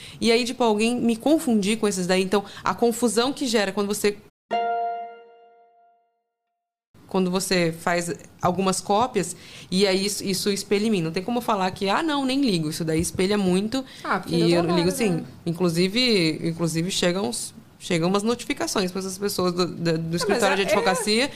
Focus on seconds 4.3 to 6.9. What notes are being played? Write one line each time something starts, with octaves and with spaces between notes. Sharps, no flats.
A#4 F5